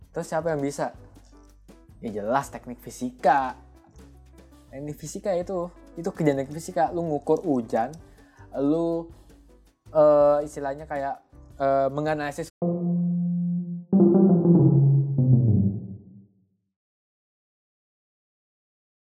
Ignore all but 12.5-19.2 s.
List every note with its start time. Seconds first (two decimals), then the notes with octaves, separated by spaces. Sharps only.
12.62 F3
13.93 G3
14.00 F3
14.14 G3
14.29 F3
14.45 F3
14.55 E3
14.59 C#3
15.18 C3
15.33 A#2
15.48 G#2
15.56 G2